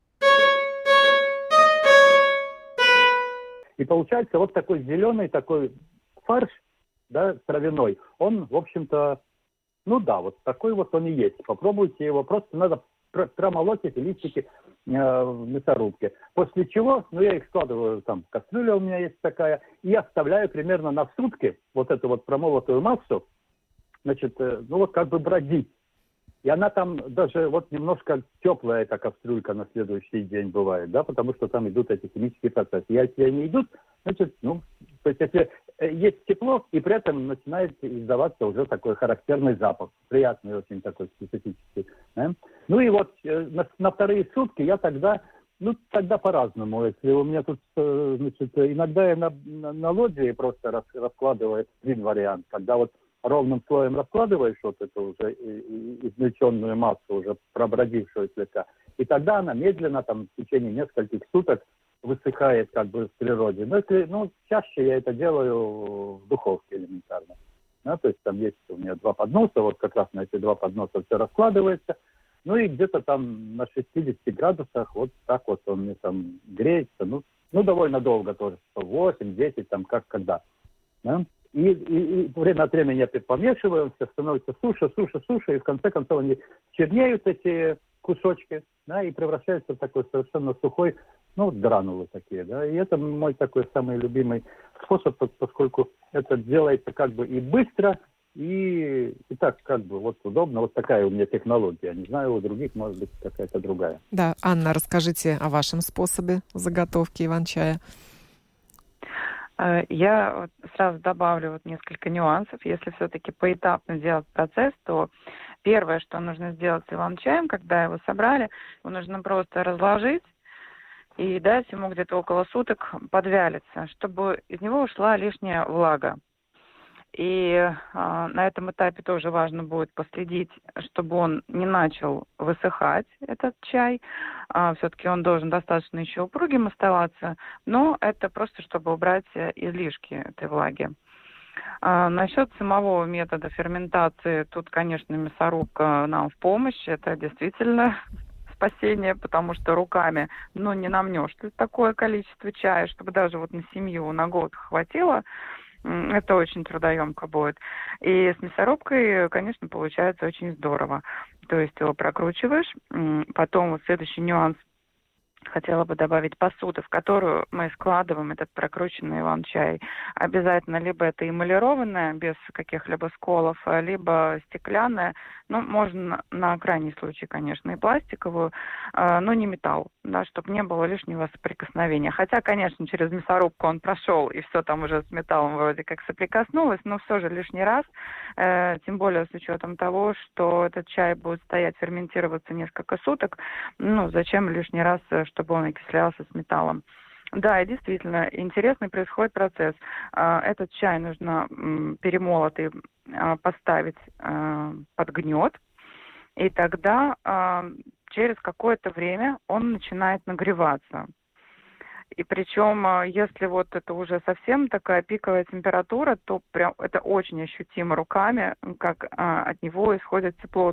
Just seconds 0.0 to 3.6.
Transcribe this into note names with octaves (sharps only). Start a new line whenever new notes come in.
C#5
C#5
D#5
C#5
B4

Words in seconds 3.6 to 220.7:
И получается вот такой зеленый такой фарш, да, травяной, он, в общем-то, ну да, вот такой вот он и есть. Попробуйте его, просто надо промолоть эти листики э, в мясорубке. После чего, ну, я их складываю, там, кастрюля у меня есть такая, и оставляю примерно на сутки вот эту вот промолотую массу, значит, э, ну, вот как бы бродить. И она там даже вот немножко теплая, эта кастрюлька на следующий день бывает, да, потому что там идут эти химические процессы. Если они идут, значит, ну, то есть если э, есть тепло, и при этом начинает издаваться уже такой характерный запах, приятный очень такой специфический. Да? Ну и вот э, на, на вторые сутки я тогда, ну, тогда по-разному. Если у меня тут, значит, иногда я на, на, на лоджии просто рас, раскладываю один вариант, когда вот ровным слоем раскладываешь вот эту уже измельченную массу, уже пробродившую слегка, и тогда она медленно, там, в течение нескольких суток высыхает как бы в природе. Но если, ну, чаще я это делаю в духовке элементарно. Да, то есть там есть у меня два подноса, вот как раз на эти два подноса все раскладывается, ну и где-то там на 60 градусах вот так вот он мне там греется, ну, ну довольно долго тоже, 8-10, там как когда. Да? И, и, и время от времени опять помешиваем, все становится суше, суше, суше, и в конце концов они чернеют, эти кусочки, да, и превращаются в такой совершенно сухой, ну, гранулы такие, да, и это мой такой самый любимый способ, поскольку это делается как бы и быстро, и, и так как бы вот удобно, вот такая у меня технология. Не знаю, у других может быть какая-то другая. Да, Анна, расскажите о вашем способе заготовки иван-чая. Э, я сразу добавлю вот несколько нюансов. Если все-таки поэтапно делать процесс, то первое, что нужно сделать с иван-чаем, когда его собрали, его нужно просто разложить и дать ему где-то около суток подвялиться, чтобы из него ушла лишняя влага. И э, на этом этапе тоже важно будет последить, чтобы он не начал высыхать, этот чай. А, Все-таки он должен достаточно еще упругим оставаться, но это просто, чтобы убрать излишки этой влаги. А, насчет самого метода ферментации, тут, конечно, мясорубка нам в помощь. Это действительно спасение, потому что руками, ну, не намнешь ты такое количество чая, чтобы даже вот на семью на год хватило. Это очень трудоемко будет. И с мясорубкой, конечно, получается очень здорово. То есть его прокручиваешь, потом вот следующий нюанс хотела бы добавить посуду, в которую мы складываем этот прокрученный иван-чай. Обязательно либо это эмалированная, без каких-либо сколов, либо стеклянная. Ну, можно на крайний случай, конечно, и пластиковую, э, но не металл, да, чтобы не было лишнего соприкосновения. Хотя, конечно, через мясорубку он прошел, и все там уже с металлом вроде как соприкоснулось, но все же лишний раз, э, тем более с учетом того, что этот чай будет стоять, ферментироваться несколько суток, ну, зачем лишний раз, э, чтобы он окислялся с металлом. Да, и действительно, интересный происходит процесс. А, этот чай нужно перемолотый а, поставить а, под гнет, и тогда через какое-то время он начинает нагреваться. И причем, если вот это уже совсем такая пиковая температура, то прям это очень ощутимо руками, как а, от него исходит тепло.